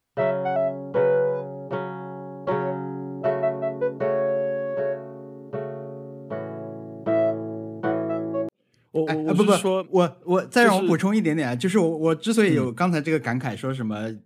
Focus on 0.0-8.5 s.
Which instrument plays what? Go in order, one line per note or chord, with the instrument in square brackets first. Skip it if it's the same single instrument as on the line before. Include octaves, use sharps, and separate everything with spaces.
[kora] C#3 F#3 C#4 [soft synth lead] E5
[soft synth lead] F#5
E5
[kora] C#3 F#3 C#4 [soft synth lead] B4
[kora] C#3 F#3 C#4
[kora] C#3 F#3 C#4 [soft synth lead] C#5
[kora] C#3 A3 F#4 [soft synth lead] E5
[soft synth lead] E5
E5
B4
[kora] C#3 A3 F#4 [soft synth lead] C#5
[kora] C#3 A3 F#4
C#3 A3 F#4
A2 E3 C#4 F#4
[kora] A2 E3 C#4 F#4 [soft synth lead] E5
[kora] A2 E3 C#4 F#4 [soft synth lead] F#5
[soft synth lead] E5
C#5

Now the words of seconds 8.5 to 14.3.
我哎，我啊不不我是说，我我再让我补充一点点啊，就是我我之所以有刚才这个感慨，说什么